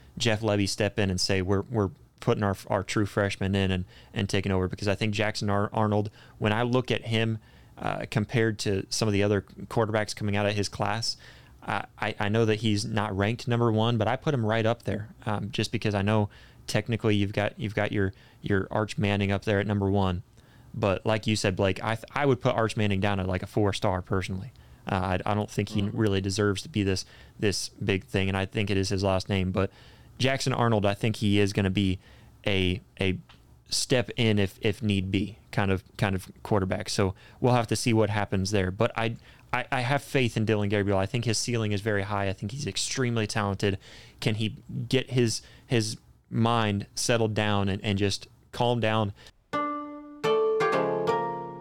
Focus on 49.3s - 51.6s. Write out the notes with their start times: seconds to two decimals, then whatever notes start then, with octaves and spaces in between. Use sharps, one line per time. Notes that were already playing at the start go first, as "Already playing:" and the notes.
49.53 D4
50.24 A3 A4 D5
50.60 F4 G4 C#5
50.72 C#3 F3 G#3 A3
51.07 A#3 A#4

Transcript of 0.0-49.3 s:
Jeff Lebby step in and say we're we're putting our our true freshman in and and taking over because I think Jackson Ar- Arnold, when I look at him uh, compared to some of the other quarterbacks coming out of his class. I, I know that he's not ranked number one, but I put him right up there um, just because I know technically you've got you've got your your Arch Manning up there at number one, but like you said, Blake, I, I would put Arch Manning down at like a four star personally. Uh, I, I, don't think he mm. really deserves to be this this big thing, and I think it is his last name. But Jackson Arnold, I think he is going to be a a step in if if need be kind of kind of quarterback. So we'll have to see what happens there. But I I, I have faith in Dillon Gabriel. I think his ceiling is very high. I think he's extremely talented. Can he get his his mind settled down and, and just calm down